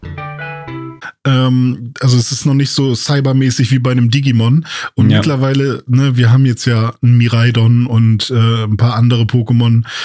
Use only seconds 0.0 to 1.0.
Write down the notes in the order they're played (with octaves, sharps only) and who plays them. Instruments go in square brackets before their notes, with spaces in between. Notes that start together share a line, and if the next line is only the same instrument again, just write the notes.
[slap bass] F2 D3
[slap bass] D3 [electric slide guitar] D5 G5
[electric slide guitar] B4 E5 G#5
[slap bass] C3 [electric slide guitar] E4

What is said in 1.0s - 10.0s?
Ähm, also es ist noch nicht so cybermäßig wie bei einem Digimon. Und ja. mittlerweile, ne, wir haben jetzt ja ein Miraidon und äh, ein paar andere Pokémon,